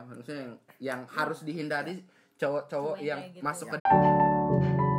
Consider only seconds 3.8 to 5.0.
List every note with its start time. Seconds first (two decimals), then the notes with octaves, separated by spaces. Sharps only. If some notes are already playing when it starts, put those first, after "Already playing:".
3.85 G5
3.90 D2 D3 F#3 A5
4.05 A5
4.20 A5
4.50 F#1 E2 C#3 F#3
4.79 B5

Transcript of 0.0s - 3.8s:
maksudnya yang yang harus dihindari cowok-cowok Cowok yang gitu. masuk ke